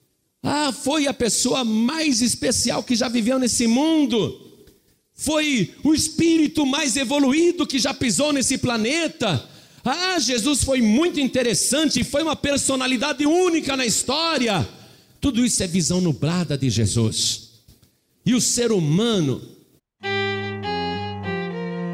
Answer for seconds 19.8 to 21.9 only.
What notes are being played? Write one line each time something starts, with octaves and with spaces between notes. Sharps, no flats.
G#2 G4
F2 G#4
G2
F3 G4
A#4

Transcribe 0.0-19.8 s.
ah, foi a pessoa mais especial que já viveu nesse mundo foi o espírito mais evoluído que já pisou nesse planeta. Ah, Jesus foi muito interessante, foi uma personalidade única na história. Tudo isso é visão nublada de Jesus. E o ser humano